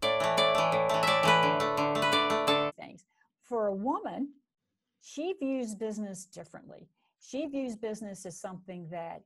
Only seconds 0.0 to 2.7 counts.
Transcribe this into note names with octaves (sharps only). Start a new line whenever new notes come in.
A2 D5
E3 A3
A2 D5
E3 A3
A2
E3 A3
A2 D5 E5
E3 A3 B4
D3
A3
D3
A3
B4
D3 D5
A3
D3 A4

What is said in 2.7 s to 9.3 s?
things for a woman, she views business differently. She views business as something that